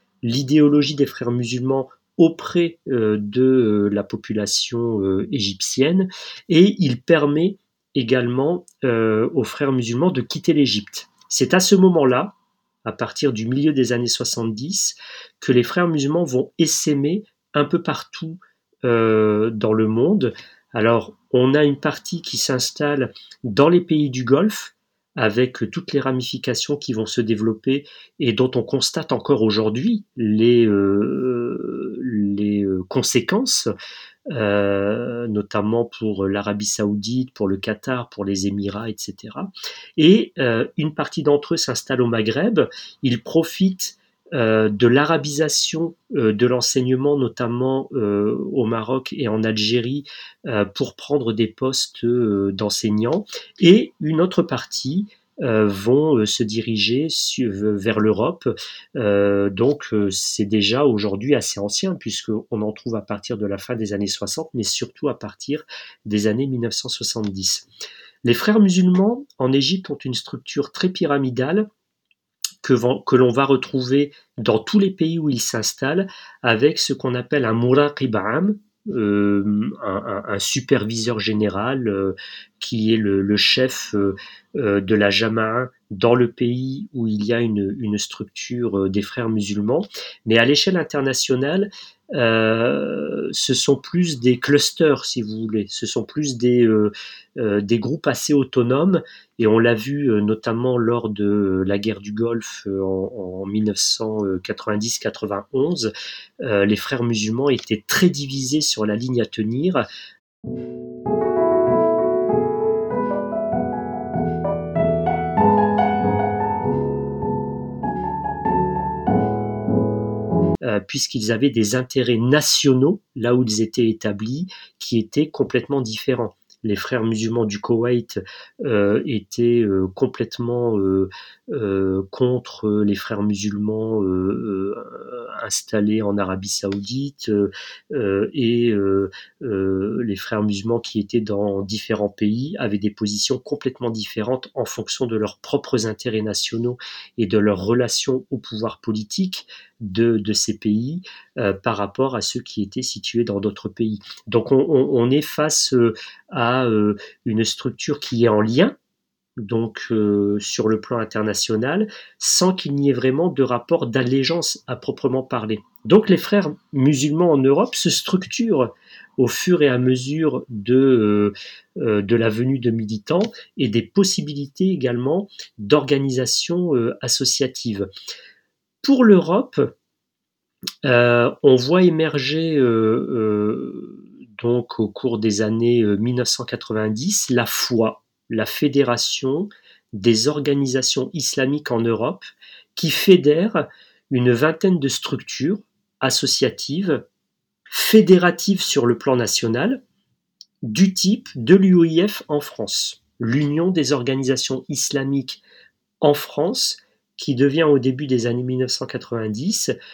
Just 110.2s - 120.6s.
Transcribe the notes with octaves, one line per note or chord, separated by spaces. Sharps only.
B2 A3
B2 A3 G#4
F#4
E4
F#4
B2 A3 E4
F#4
B2 A3 G#4
A4
B2 G#3 B3 B4
D5
E5
B2 G#3 B3 F#5
G#5
F#5
E2 B2 A3 F#5
D5
E2 B2 A3 E5
F#5
G#2 G#3 B3 A5
G#5
F#5
G#2 G#3 B3
F#5
A5
C#2 B2 G#3 B3
C#2 B2 G#3 B3 A5
D2 D3 F#3 G#5
A5
G#5
D2 D3 F#3 A5
A5
A2 G#3 B3 F#5
A2 G#3 B3
F#2 E3 G#3